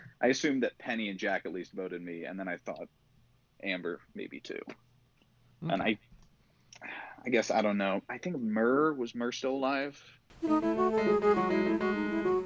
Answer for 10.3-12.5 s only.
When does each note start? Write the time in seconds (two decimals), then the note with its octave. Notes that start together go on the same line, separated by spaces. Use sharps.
10.42 E4
10.47 A3 D#4
10.62 A3 E4
10.77 A3 F#4
10.92 A4
10.97 G#3
11.06 F#3 G#4
11.22 G#3 G#4
11.36 F#3 F#4
11.50 G#3 E4
11.65 A3 E4
11.80 G#3 F#4
11.95 D#4
12.10 E4
12.24 F#3 F#4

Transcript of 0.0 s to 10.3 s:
I assumed that Penny and Jack at least voted me, and then I thought Amber maybe too. And I, I guess I don't know. I think Murr was Murr still alive.